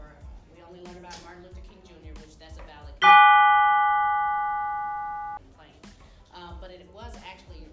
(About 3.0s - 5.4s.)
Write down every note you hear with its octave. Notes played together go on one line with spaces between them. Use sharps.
G#5 D6 F#6 B6 G7